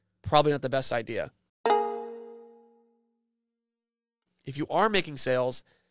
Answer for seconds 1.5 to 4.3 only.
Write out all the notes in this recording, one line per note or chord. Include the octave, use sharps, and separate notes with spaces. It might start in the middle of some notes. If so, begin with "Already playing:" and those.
A#3 G#4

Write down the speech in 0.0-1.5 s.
probably not the best idea.